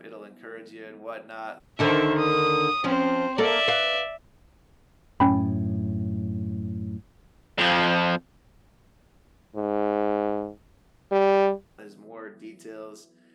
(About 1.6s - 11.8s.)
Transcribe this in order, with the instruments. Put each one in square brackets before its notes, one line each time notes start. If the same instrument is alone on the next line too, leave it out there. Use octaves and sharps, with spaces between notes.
[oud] D#2 D3 D#3 [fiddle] C5 E5
[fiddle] D#6
[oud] F3 C#4 [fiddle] C4 C5
[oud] A#3 A4 [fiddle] D5 E5
[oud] B4 F5
[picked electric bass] F#2 A2 [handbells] C#4 G5 B5
[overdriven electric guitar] F2 F3
[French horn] G#2
G3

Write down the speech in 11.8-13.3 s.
There's more details.